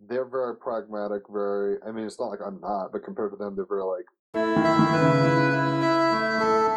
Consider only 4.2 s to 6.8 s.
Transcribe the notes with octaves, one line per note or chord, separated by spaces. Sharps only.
A3 E4
D#3
E5
D#3
B4
C#3
E4
E4
E5
A3
A4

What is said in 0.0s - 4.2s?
they're very pragmatic. Very, I mean, it's not like I'm not, but compared to them, they're very like,